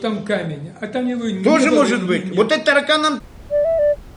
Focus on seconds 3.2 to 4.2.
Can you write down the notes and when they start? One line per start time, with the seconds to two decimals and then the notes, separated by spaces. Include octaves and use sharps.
3.51 D5
3.65 E5
3.79 D5